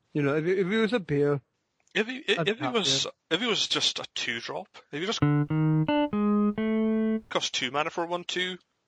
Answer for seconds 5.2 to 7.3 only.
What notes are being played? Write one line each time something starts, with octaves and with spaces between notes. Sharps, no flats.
D3
D#3
D4
G#3
A3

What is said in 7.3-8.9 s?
cost two mana for one two,